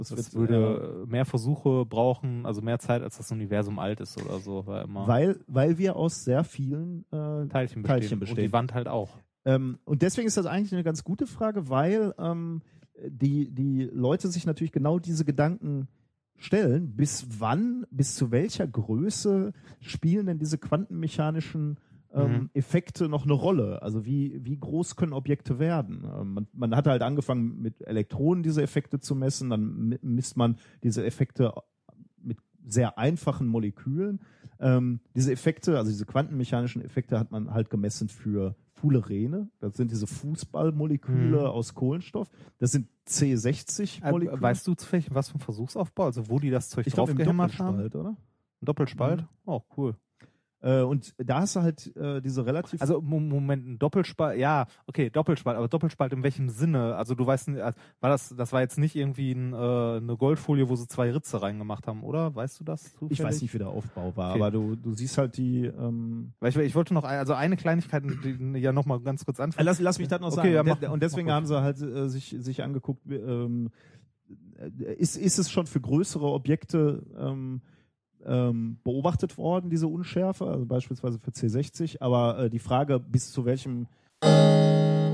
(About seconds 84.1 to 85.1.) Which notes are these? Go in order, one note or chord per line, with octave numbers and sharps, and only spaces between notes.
D#3 G#3 C#4